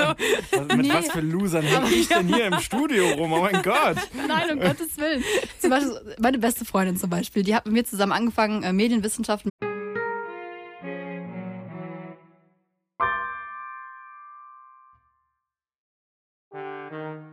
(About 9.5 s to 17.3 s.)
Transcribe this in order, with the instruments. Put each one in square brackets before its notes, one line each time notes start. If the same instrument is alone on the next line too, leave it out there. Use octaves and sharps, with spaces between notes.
[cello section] G3 [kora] G#4
[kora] A#4
[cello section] F4
F3 C#4 G#4
A#2 F#3
E3 F#3
[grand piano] C6 D6 G6 A6
[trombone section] D3 G4
D#3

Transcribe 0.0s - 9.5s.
Was, mit was für Losern hänge ich denn hier im Studio rum? Oh mein Gott. Nein, um Gottes Willen. Zum Beispiel, meine beste Freundin zum Beispiel, die hat mit mir zusammen angefangen, äh, Medienwissenschaften,